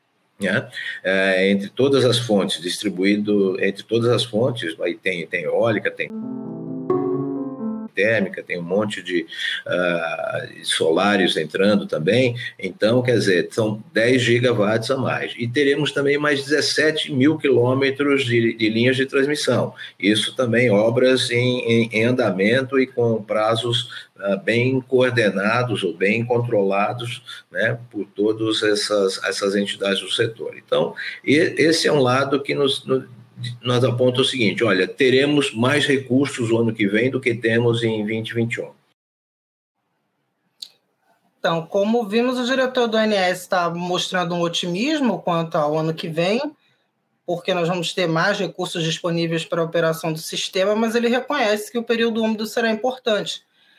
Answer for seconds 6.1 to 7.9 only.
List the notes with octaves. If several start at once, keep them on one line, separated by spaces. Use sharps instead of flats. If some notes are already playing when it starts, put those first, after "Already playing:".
Already playing: A3
C3
E3
C3
C#3 F#4
C#3
C4
A3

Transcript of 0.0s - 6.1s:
né? É, entre todas as fontes, distribuído entre todas as fontes, aí tem, tem eólica, tem